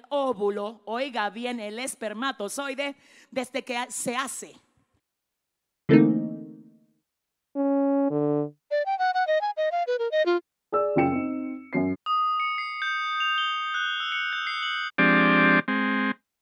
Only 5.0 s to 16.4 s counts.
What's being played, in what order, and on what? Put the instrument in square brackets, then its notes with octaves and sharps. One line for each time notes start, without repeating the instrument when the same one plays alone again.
[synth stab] D3 E3 A3 A#3 C4 D#4
[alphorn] C#4
D3
[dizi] D5
G5
F#5
F#5
D#5
G#5
D#5
F5
B4
A#4
D#5
F4
[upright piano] G#4 D5 E6
F#1 C#3 F4 G5 C#7 E7
C4 D#4
F#2 F#3 C7
[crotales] D#6
C#7
C7
G6
F7
G7
F#6
E6
C#7
G6
C7
F#7
[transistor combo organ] F3 G#3 C4 D4 G4 D5
G#3 C4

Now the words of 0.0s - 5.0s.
óvulo, oiga bien, el espermatozoide, desde que se hace